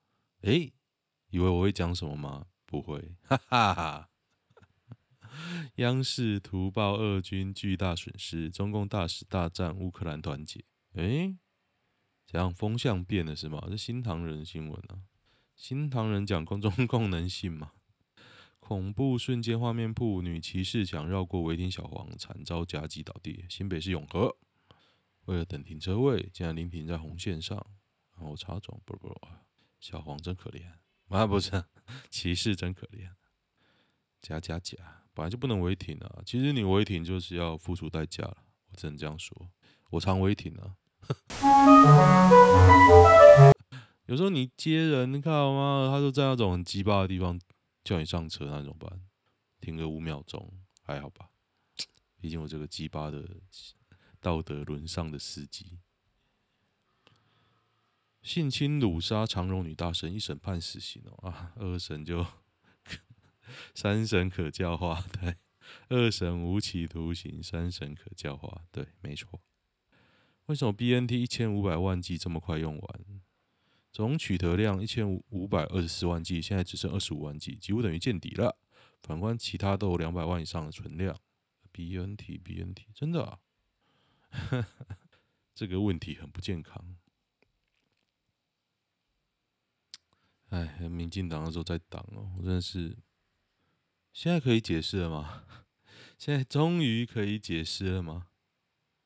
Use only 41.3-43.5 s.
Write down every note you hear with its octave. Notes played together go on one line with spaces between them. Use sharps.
C#4
D#5
D3
F#3
B4
F#2
B5
F2
E5
D5
C#3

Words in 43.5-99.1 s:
有时候你接人，你看好吗？他就在那种很鸡巴的地方。叫你上车，那怎么办？停个五秒钟，还好吧？毕竟我这个鸡巴的道德沦丧的司机，性侵掳杀长荣女大神，一审判死刑哦啊！二审就三审可教化， 对，二审无期徒刑，三审可教化，对，没错。为什么 BNT 一千五百万剂这么快用完？总取得量一千五百二十四万剂，现在只剩二十五万剂，几乎等于见底了。反观其他都有两百万以上的存量。BNT BNT 真的啊？这个问题很不健康。哎，民进党的时候在党哦，我真的是。现在可以解释了吗？现在终于可以解释了吗？